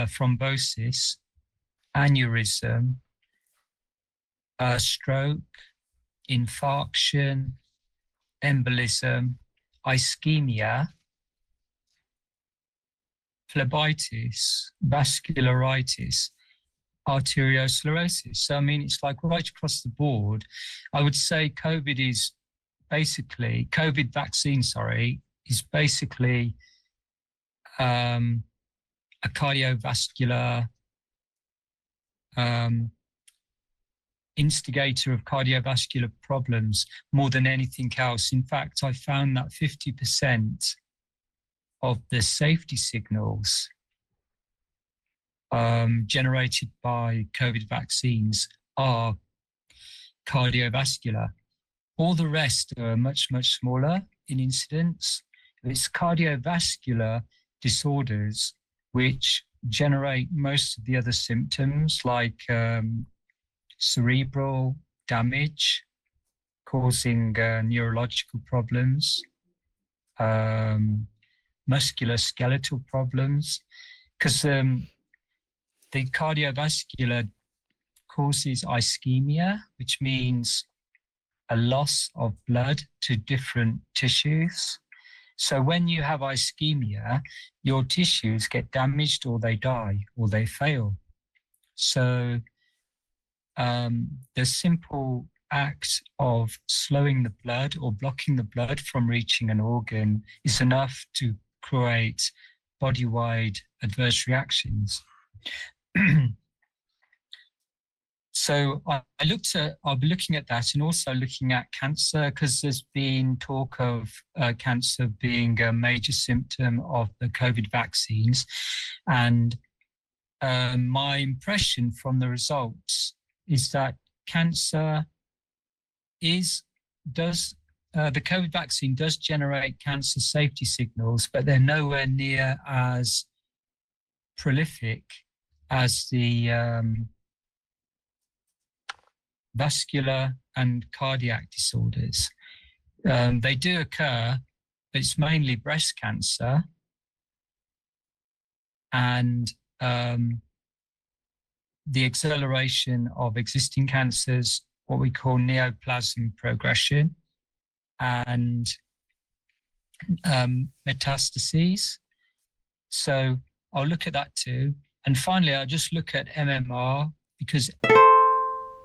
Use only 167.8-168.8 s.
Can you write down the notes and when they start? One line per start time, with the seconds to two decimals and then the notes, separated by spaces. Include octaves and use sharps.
167.84 E5
167.89 A4
167.95 C5